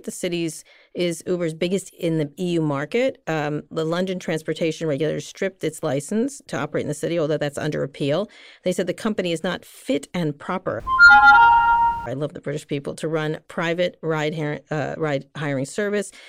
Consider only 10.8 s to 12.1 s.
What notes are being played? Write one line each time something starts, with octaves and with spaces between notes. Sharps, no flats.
C6
F6
G#5
F6
A#5